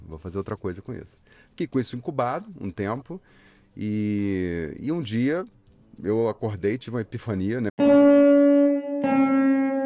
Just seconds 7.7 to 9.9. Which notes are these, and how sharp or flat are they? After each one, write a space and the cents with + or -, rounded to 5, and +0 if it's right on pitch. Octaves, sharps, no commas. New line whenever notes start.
C#4 +45
C#4 -45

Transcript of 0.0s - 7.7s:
Vou fazer outra coisa com isso. Fiquei com isso incubado um tempo. E, e um dia eu acordei, tive uma epifania, né?